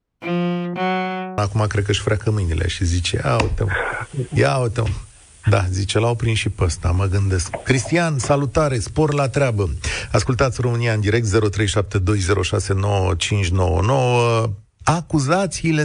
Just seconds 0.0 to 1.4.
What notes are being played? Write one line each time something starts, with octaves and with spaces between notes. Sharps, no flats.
F3
F#3